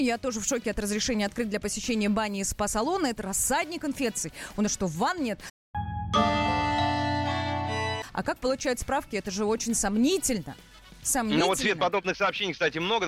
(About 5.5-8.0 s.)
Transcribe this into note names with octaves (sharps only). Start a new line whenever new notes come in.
A#1 E2 G#2 G#5
G#3 A3 D4 D5 E5 F5 D6 D#6
C5 F#5
F#2 B2 B3 F5
D4 E4 F#5 G#5 C#6
A3 B5